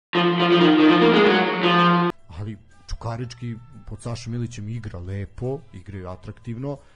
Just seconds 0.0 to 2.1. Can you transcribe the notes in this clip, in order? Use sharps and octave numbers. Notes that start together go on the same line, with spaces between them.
F3
F3
F3
D#3
D#3
F3
A#3
G#3
F#3
F3